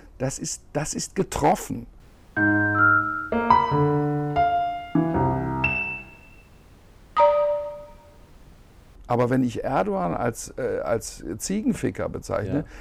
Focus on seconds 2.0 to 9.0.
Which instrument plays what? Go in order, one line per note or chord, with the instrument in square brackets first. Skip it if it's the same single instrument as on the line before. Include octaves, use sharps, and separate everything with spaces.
[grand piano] G#2 [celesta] G6
[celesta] E6 F6
[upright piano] A#3
B5
D3
F5
E3
C2
E7
[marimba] D5 A#5 D#6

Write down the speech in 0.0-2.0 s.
Das ist, das ist getroffen.